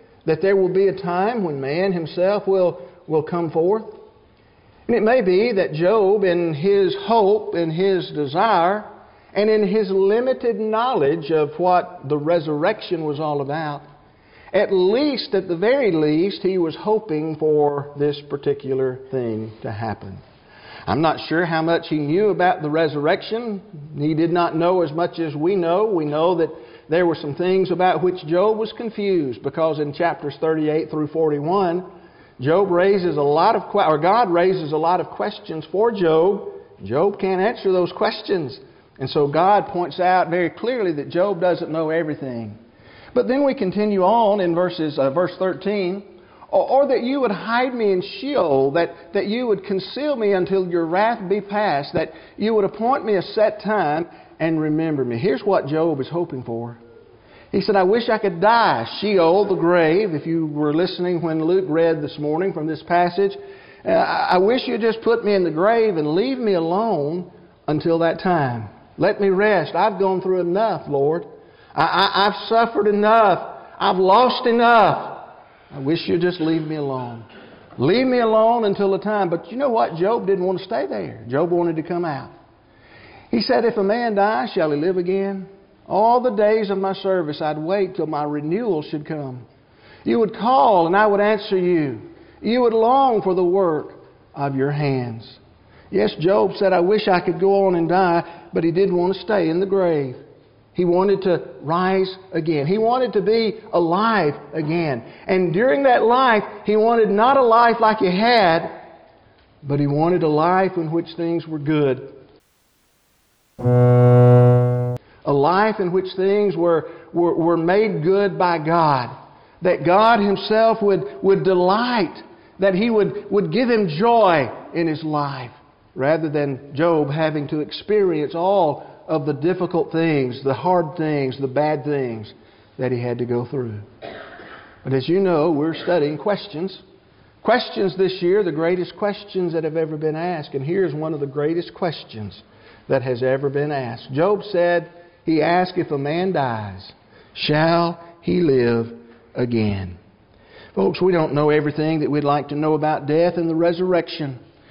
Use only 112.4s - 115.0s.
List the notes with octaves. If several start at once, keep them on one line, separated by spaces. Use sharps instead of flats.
B2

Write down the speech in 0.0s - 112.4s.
that there will be a time when man himself will, will come forth? And it may be that Job, in his hope in his desire, and in his limited knowledge of what the resurrection was all about, at least, at the very least, he was hoping for this particular thing to happen. I'm not sure how much he knew about the resurrection. He did not know as much as we know. We know that there were some things about which Job was confused because in chapters 38 through 41, Job raises a lot of or God raises a lot of questions for Job. Job can't answer those questions. And so God points out very clearly that Job doesn't know everything. But then we continue on in verses uh, verse 13 or, or that you would hide me in Sheol, that, that you would conceal me until your wrath be past, that you would appoint me a set time and remember me. Here's what Job is hoping for. He said, I wish I could die. Sheol, the grave, if you were listening when Luke read this morning from this passage, uh, I wish you'd just put me in the grave and leave me alone until that time. Let me rest. I've gone through enough, Lord. I, have suffered enough. I've lost enough. I wish you'd just leave me alone. Leave me alone until the time. But you know what? Job didn't want to stay there. Job wanted to come out. He said, If a man dies, shall he live again? All the days of my service I'd wait till my renewal should come. You would call and I would answer you. You would long for the work of your hands. Yes, Job said, I wish I could go on and die, but he didn't want to stay in the grave. He wanted to rise again. He wanted to be alive again. And during that life, he wanted not a life like he had, but he wanted a life in which things were good.